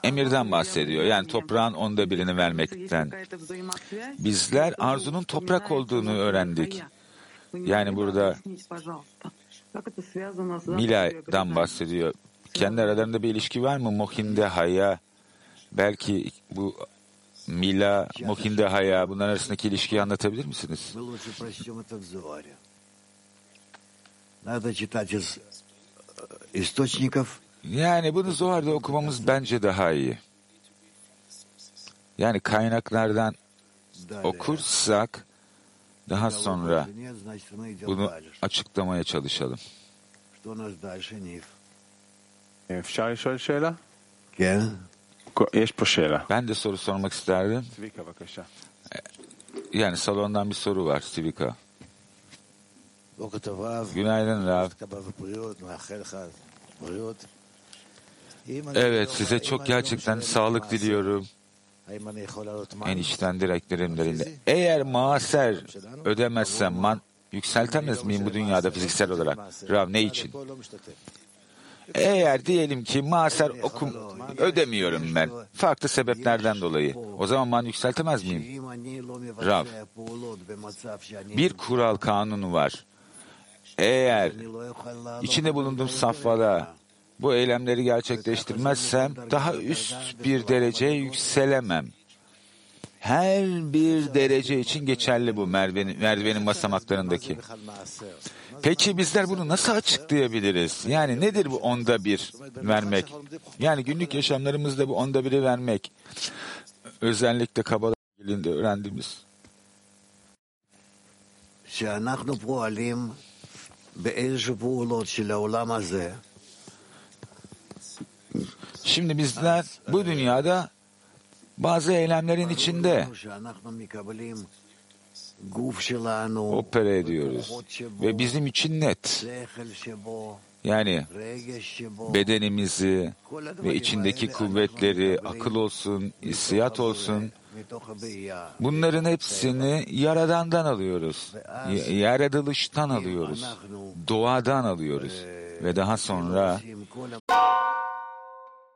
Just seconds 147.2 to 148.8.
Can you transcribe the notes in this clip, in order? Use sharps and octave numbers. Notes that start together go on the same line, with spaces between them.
C5 F#5 A#5 D6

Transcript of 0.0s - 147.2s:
emirden bahsediyor. Yani toprağın onda birini vermekten. Bizler arzunun toprak olduğunu öğrendik. Yani burada Mila'dan bahsediyor. Kendi aralarında bir ilişki var mı? Mohinde Haya belki bu Mila, Mohinde Haya bunların arasındaki ilişkiyi anlatabilir misiniz? Надо читать из э, источников. Yani bunu Zohar'da okumamız bence daha iyi. Yani kaynaklardan okursak daha sonra bunu açıklamaya çalışalım. אפשר לשאול שאלה? כן. יש פה שאלה. Ben de soru sormak isterdim. צביקה, בבקשה. Yani salondan bir soru var Sivika. Günaydın Rav. Evet size çok gerçekten sağlık diliyorum. En içten dileklerimlerinde. Eğer maaser ödemezsem man yükseltemez miyim bu dünyada fiziksel olarak? Rav ne için? Eğer diyelim ki maaser okum ödemiyorum ben. Farklı sebeplerden dolayı. O zaman man yükseltemez miyim? Rav. Bir kural kanunu var. Eğer içinde bulunduğum safhada bu eylemleri gerçekleştirmezsem daha üst bir dereceye yükselemem. Her bir derece için geçerli bu merdivenin, merdivenin basamaklarındaki. Peki bizler bunu nasıl açıklayabiliriz? Yani nedir bu onda bir vermek? Yani günlük yaşamlarımızda bu onda biri vermek. Özellikle Kabala öğrendiğimiz. Şimdi bizler bu dünyada bazı eylemlerin içinde opera ediyoruz. ve bizim için net. Yani bedenimizi ve içindeki kuvvetleri, akıl olsun, hissiyat olsun, bunların hepsini Yaradan'dan alıyoruz. Yaratılıştan alıyoruz. Doğadan alıyoruz. Ve daha sonra